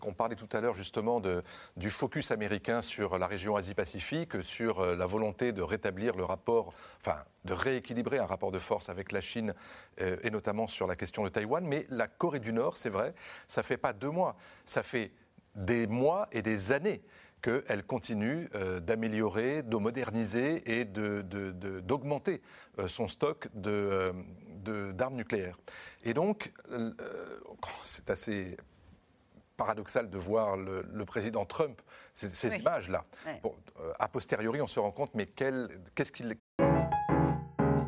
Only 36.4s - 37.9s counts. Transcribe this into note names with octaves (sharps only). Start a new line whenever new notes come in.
D#2 C#3 E3 C#5
E5
G#5
D#2 C#3 E3
D#2 C#3 G#3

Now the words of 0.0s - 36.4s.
On parlait tout à l'heure justement de, du focus américain sur la région Asie-Pacifique, sur euh, la volonté de rétablir le rapport, enfin de rééquilibrer un rapport de force avec la Chine euh, et notamment sur la question de Taïwan. Mais la Corée du Nord, c'est vrai, ça fait pas deux mois, ça fait des mois et des années qu'elle continue euh, d'améliorer, de moderniser et d'augmenter euh, son stock euh, d'armes nucléaires. Et donc, c'est assez paradoxal de voir le, président Trump, ces, images-là. a posteriori, on se rend compte, mais qu'est-ce